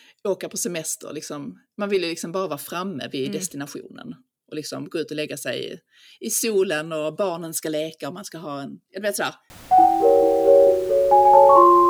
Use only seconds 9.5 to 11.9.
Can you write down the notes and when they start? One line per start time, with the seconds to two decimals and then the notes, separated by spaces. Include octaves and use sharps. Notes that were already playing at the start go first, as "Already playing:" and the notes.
9.71 F#5
9.78 E4 G5
10.00 G4 A#4 C#5
10.22 E4
10.44 G4 A#4 C#5
10.67 F#4
10.89 A4 C#5
11.11 F#4 G#5
11.25 G#5
11.33 A4 C#5 A5
11.49 C#6
11.56 F4 C6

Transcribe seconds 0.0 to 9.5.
åka på semester. Liksom, man vill ju liksom bara vara framme vid mm. destinationen och liksom gå ut och lägga sig i, solen och barnen ska leka och man ska ha en, jag vet så här,